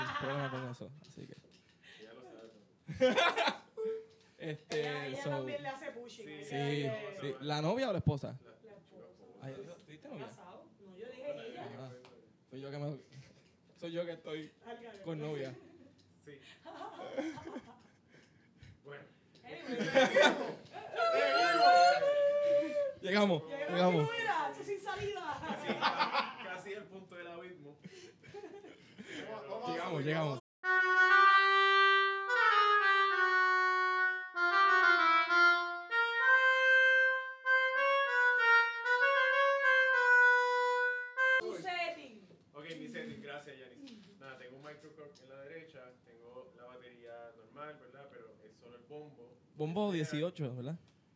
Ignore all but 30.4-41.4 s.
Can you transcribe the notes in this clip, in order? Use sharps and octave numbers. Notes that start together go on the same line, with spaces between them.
F#4
F#4
F#4
G4
G4
B4
A#4
A4
G#4
G4
F#4
F4
G4
F#4
F4
E4
F4
A#4
C5
C5
C#5
B4
A#4
B4
C#5
C5
C#5
C5
B4
C5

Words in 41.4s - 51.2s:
Tu subir. setting. Ok, mi setting, gracias Yanis. Nada, tengo un microcorp en la derecha, tengo la batería normal, ¿verdad? Pero es solo el bombo. Bombo 18, ¿verdad?